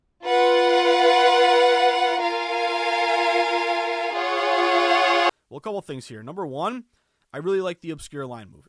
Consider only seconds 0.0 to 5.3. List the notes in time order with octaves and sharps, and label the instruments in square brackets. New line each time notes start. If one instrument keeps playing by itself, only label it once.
[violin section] F4 B4 F#5
F4 A#4 F5 G#5
F4 G#4 C#5 F#5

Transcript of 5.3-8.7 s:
Well, a couple things here. Number one, I really like the obscure line move.